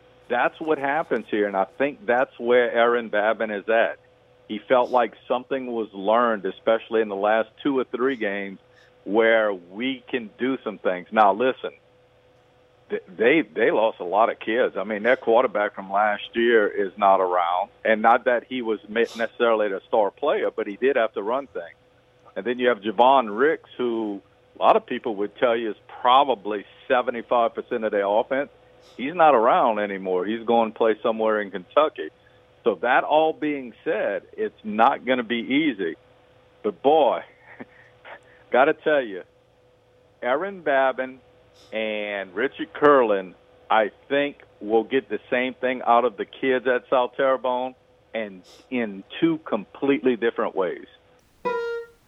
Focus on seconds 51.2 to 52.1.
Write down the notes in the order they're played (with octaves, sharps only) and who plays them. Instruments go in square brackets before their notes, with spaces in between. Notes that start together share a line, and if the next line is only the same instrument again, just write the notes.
[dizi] A#4 [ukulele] B4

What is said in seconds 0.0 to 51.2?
That's what happens here, and I think that's where Aaron Babin is at. He felt like something was learned, especially in the last two or three games, where we can do some things. Now, listen, they they lost a lot of kids. I mean, their quarterback from last year is not around, and not that he was necessarily the star player, but he did have to run things. And then you have Javon Ricks, who a lot of people would tell you is probably 75% of their offense. He's not around anymore. He's going to play somewhere in Kentucky. So that all being said, it's not going to be easy. But boy, got to tell you, Aaron Babin and Richard Curlin, I think, will get the same thing out of the kids at South Terrebonne and in two completely different ways.